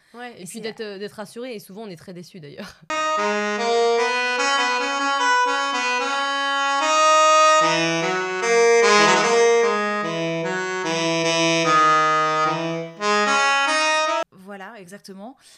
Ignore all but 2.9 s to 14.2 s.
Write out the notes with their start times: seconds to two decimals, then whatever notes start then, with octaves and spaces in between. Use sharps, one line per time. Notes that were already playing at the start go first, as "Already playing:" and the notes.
Already playing: D#4
3.17 G#3
3.58 A#3
3.98 B3
4.38 C#4
4.58 B3
4.79 C#4
4.99 C#4
5.19 B4
5.46 C#4
5.73 B3
6.00 C#4
6.81 D#4
7.61 E3
8.02 F#3
8.42 A#3
8.82 G#3
8.99 E3
9.07 F#3
9.15 G#3
9.23 A#3
9.63 G#3
10.03 E3
10.44 F#3
10.84 E3
11.24 E3
11.65 D#3
12.46 E3
12.99 G#3
13.26 C#4
13.67 D#4
14.07 E4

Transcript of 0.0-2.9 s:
Ouais, et, puis d'être d'être rassuré. Et souvent, on est très déçu d'ailleurs.